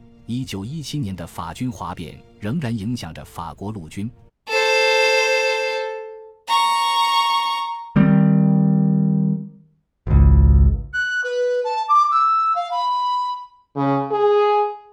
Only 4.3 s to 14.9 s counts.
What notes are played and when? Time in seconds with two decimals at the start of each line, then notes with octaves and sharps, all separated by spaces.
4.49 A4 C5
6.48 A#5 C#6
7.96 D#3 G3 C4
10.07 G#1 C#2
10.93 F#6
11.24 B4
11.64 A5
11.88 D6
12.11 E6
12.55 F5
12.71 B5
13.76 C#3
14.11 G#4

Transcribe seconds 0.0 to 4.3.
一九一七年的法军哗变仍然影响着法国陆军，